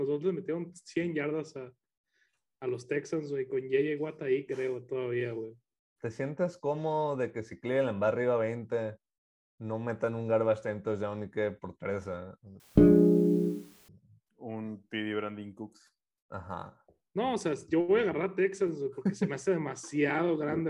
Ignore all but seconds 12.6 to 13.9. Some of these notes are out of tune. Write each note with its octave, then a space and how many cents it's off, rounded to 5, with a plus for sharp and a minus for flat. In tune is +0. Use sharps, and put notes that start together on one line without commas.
F3 +15 G#3 +0 D4 +0